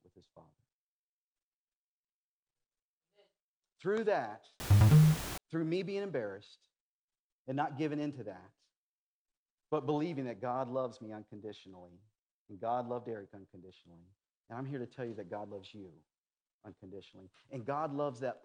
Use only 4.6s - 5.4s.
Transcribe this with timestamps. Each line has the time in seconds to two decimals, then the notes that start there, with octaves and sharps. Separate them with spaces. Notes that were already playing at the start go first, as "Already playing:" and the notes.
4.70 G#2
4.81 A2
4.91 D#3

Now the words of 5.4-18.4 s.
through me being embarrassed and not giving into that, but believing that God loves me unconditionally and God loved Eric unconditionally. And I'm here to tell you that God loves you unconditionally. And God loves that